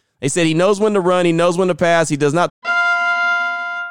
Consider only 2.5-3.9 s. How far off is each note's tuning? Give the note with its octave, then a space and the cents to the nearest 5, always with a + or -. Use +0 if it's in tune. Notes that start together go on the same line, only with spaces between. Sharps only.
F5 +0 B5 +35